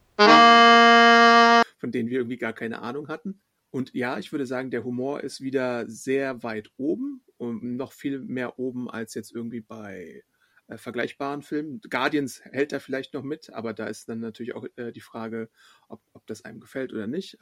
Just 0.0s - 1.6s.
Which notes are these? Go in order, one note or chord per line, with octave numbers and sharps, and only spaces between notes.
G#3
D#3 A#3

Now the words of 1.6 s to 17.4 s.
von denen wir irgendwie gar keine Ahnung hatten. Und ja, ich würde sagen, der Humor ist wieder sehr weit oben und noch viel mehr oben als jetzt irgendwie bei äh, vergleichbaren Filmen. Guardians hält da vielleicht noch mit, aber da ist dann natürlich auch äh, die Frage, ob, ob das einem gefällt oder nicht.